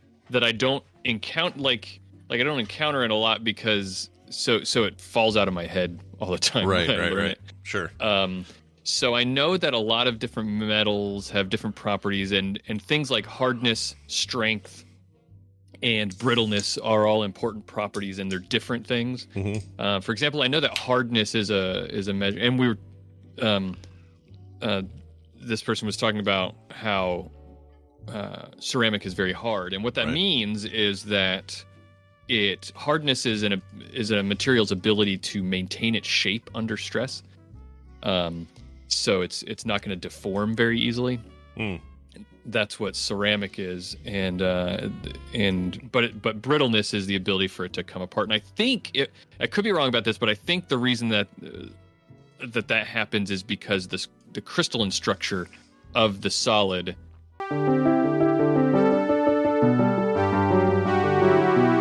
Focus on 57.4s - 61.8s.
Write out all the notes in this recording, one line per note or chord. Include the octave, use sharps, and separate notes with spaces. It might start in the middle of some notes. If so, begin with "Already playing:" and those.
Already playing: G4
D3
C4
E4
D3
E4
D3
C4
G3 A4
D4
D4
D4
D4
B2
G3
G3
G2 G4
G2
F#3
G2
G2 F#4
D3
F#3 E4
F#3
B2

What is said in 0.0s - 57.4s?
that I don't encounter like like I don't encounter it a lot because so so it falls out of my head all the time. Right, learn it. Sure. Um, so I know that a lot of different metals have different properties, and and things like hardness, strength, and brittleness are all important properties, and they're different things. Uh, for example, I know that hardness is a is a measure, and we were um, uh, this person was talking about how uh, ceramic is very hard, and what that Right. means is that it hardness is an is a material's ability to maintain its shape under stress. Um, so it's it's not going to deform very easily. Hmm. That's what ceramic is, and uh, and but it, but brittleness is the ability for it to come apart. And I think it, I could be wrong about this, but I think the reason that uh, that that happens is because this the crystalline structure of the solid